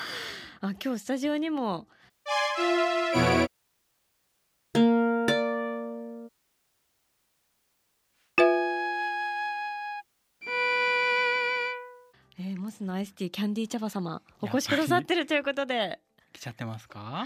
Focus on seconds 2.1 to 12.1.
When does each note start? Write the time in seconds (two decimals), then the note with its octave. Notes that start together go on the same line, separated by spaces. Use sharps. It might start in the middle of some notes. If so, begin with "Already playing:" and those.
2.26 D5 G#5 C6
2.55 F4 E5
3.12 F2 B2 B3 E4 C#5 D7
4.75 A#3
5.28 D5
8.38 F4 B4 E5 G#5
10.47 B4 D7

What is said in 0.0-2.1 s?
あ今日スタジオにも